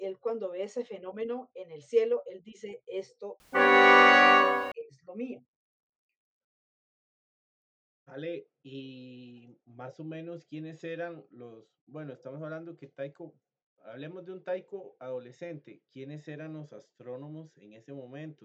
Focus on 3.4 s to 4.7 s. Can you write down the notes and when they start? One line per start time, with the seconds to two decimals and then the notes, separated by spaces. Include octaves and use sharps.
3.54 G2 B3 C4 G4 C#5 F#5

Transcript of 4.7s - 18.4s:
es lo mío. Vale, y más o menos quiénes eran los, bueno, estamos hablando que Taiko, hablemos de un Taiko adolescente, quiénes eran los astrónomos en ese momento,